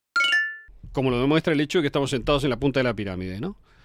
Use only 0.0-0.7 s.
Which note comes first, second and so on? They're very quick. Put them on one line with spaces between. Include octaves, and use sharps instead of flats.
F6 C#7 F#7 F7 A6